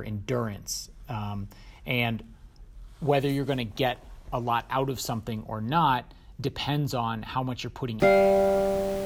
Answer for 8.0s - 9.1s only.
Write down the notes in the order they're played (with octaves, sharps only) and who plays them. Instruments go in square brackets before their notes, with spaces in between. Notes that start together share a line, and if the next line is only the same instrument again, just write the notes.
[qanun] G3 F5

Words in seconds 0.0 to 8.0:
endurance, um, and whether you're going to get a lot out of something or not depends on how much you're putting